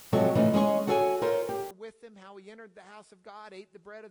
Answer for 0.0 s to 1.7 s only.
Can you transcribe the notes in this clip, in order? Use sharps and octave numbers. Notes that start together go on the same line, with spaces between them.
C3 F3 F#3 G#3 A4 C#5
C#3 E3 F3 A3 C#4 D#4
G#3 C#4 G#4 C#5
F#4 G#4 A4 C#5 D#5 G#5
F4 A#4 C5 C#5
G4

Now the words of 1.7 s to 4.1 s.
with him, how he entered the house of God, ate the bread of